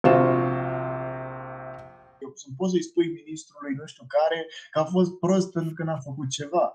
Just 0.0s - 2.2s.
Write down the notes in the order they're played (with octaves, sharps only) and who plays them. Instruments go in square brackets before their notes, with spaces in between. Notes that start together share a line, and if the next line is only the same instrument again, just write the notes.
[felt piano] A#1 C3 F4 F#4 C5 E7